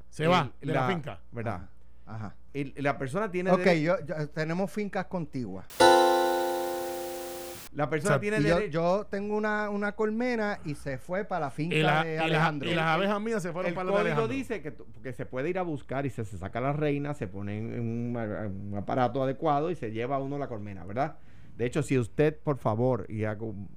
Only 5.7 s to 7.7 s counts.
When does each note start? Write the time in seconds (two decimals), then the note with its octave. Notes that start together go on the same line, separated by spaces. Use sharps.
5.80 C4 F4 A4 B4